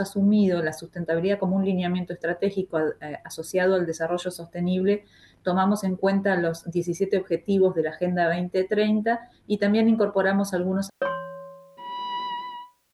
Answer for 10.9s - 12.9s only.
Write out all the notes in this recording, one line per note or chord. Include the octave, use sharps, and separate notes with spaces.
C#5 C6
B5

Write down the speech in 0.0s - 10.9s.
asumido la sustentabilidad como un lineamiento estratégico eh, asociado al desarrollo sostenible, tomamos en cuenta los 17 objetivos de la Agenda 2030 y también incorporamos algunos